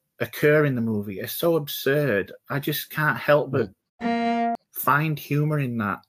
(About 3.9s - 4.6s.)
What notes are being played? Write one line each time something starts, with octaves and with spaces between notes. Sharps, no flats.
A#3 F5